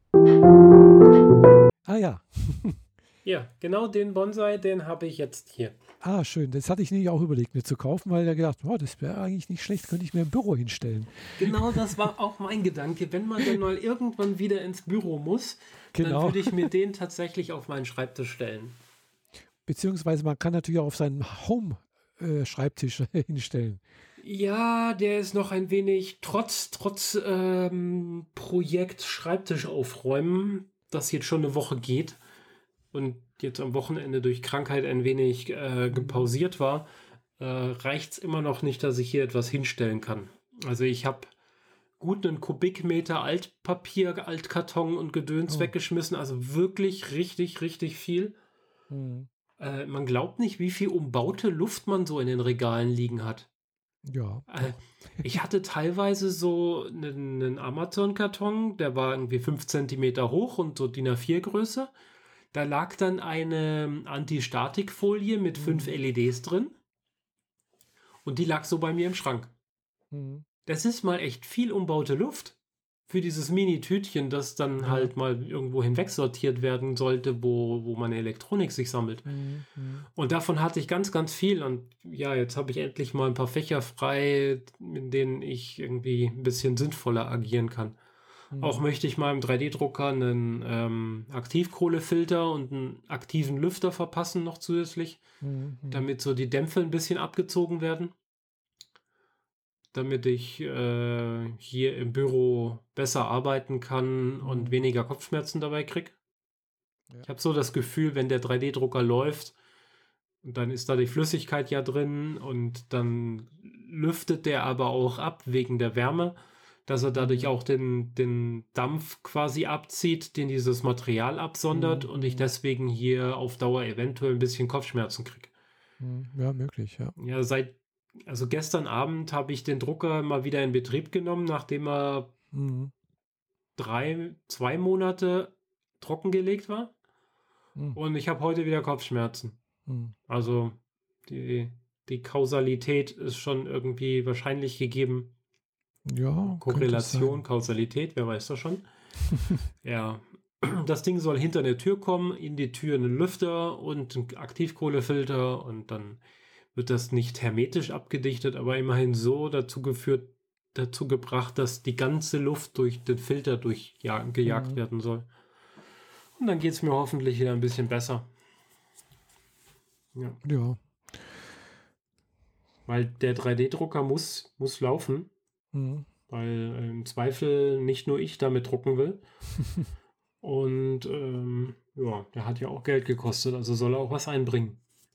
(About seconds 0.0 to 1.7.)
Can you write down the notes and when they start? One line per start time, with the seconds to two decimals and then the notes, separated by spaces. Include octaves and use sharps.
0.14 E3 G4
0.43 F2 F4
0.71 F2 G4
1.01 B3 A4
1.29 B2
1.44 B4